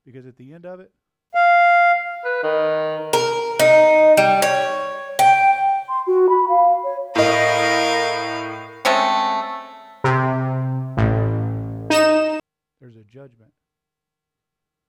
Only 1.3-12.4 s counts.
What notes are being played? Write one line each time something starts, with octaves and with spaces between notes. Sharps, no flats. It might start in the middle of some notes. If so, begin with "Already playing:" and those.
F5
B4
D#3
A#4
D#4
G3
C#5
G5
C6
F#4
B5
F5
C#5
A2 A#4 D#5 F5
G#3 A3 C4 C#4
C3
A1
D#4 E7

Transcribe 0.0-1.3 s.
Because at the end of it,